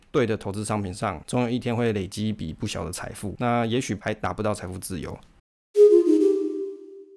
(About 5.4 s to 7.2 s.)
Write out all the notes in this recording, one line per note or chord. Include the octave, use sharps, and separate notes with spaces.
G#4
F4
D#4
G4